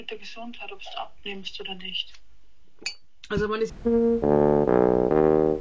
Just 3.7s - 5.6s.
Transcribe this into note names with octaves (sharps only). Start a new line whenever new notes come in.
A#3
D2
B1
D#2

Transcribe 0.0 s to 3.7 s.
mit der Gesundheit, ob du abnimmst oder nicht. Also wenn es